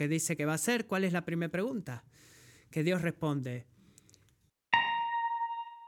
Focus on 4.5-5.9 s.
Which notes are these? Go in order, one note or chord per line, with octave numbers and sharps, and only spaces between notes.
A#5